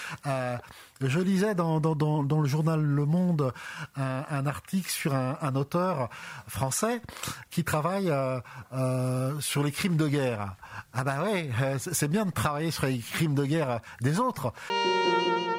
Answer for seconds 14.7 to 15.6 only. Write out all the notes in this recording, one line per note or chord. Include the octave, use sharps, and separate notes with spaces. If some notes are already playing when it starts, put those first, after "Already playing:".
Already playing: G3 A#4
F#3
F3
F3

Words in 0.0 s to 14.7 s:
Euh, je lisais dans, le journal Le Monde un, article sur un, auteur français qui travaille euh, euh, sur les crimes de guerre. Ah bah ouais, c'est bien de travailler sur les crimes de guerre des autres,